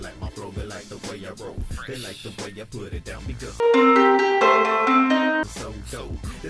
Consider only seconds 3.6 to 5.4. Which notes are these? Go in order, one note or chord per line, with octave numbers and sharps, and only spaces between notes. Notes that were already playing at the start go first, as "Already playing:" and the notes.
Already playing: A#4
C4
G4
G4
A3 C5
A3
C4
D#4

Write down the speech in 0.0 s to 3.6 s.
like my flow, they like the way I roll, they like the way I put it down because